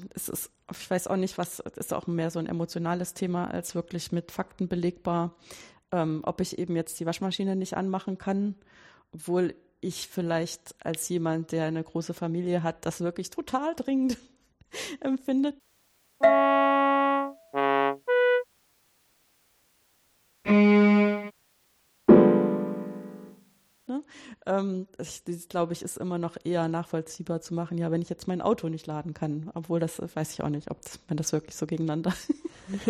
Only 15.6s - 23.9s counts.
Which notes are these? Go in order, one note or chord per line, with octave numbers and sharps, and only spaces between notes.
C#4 E5 F5
C#3
B4
G#3
D3 F3 G3 G#3 B3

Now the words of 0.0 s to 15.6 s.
es ist, ich weiß auch nicht, was ist auch mehr so ein emotionales Thema als wirklich mit Fakten belegbar, ähm, ob ich eben jetzt die Waschmaschine nicht anmachen kann, obwohl ich vielleicht als jemand, der eine große Familie hat, das wirklich total dringend empfindet.